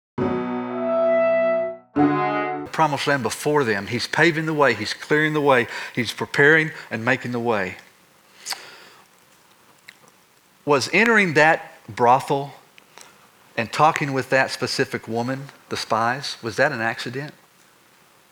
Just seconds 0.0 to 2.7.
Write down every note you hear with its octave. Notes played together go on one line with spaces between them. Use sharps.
B2 F#3
E5
D3 G#3 F#4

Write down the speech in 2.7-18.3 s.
promised land before them. He's paving the way, He's clearing the way, He's preparing and making the way. Was entering that brothel and talking with that specific woman, the spies, was that an accident?